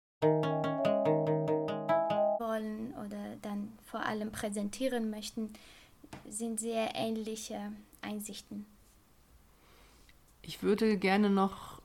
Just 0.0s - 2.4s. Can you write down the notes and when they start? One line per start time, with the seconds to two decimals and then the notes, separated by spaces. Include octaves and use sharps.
0.22 D#3 E5 G#5
0.43 C#4
0.50 D#5 G5
0.64 C#4
0.78 C#5 E5
0.85 G#3
1.05 D#3
1.27 D#3
1.48 D#3
1.68 G#3
1.88 E4 E5 G#5
2.06 G#3 G#5
2.16 D#5 G5